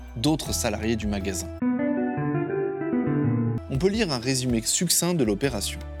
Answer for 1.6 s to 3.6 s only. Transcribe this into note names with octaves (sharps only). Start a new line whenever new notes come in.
B3
D4
F#4
D3
F4
G4
E4
B3
D3
A#2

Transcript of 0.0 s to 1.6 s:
d'autres salariés du magasin.